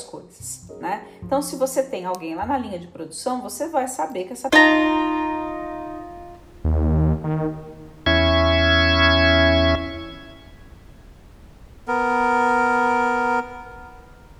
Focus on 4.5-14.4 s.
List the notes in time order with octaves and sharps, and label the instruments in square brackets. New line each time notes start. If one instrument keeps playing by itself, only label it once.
[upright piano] D#4 [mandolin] F4 A#5
[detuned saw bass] D#2
D#3
[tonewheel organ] E2 C#4 E4 E5 C#6 G#6
[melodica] B3 A#4